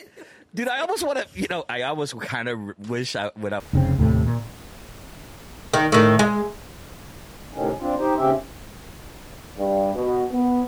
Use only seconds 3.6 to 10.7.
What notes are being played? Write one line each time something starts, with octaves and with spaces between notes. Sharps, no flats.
F1 C#3 C4
D#2 A2 C3 A3
A#2
D#3
A2 D#3
G#3
A2 C3 D#3 C#4
C4 D4 F4
D#4 G4 C5
D#2 C#3 C4 C#4 G4 E5
G2
B2
B3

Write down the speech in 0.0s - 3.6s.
Dude, I almost want to, you know, I almost kind of wish I, when I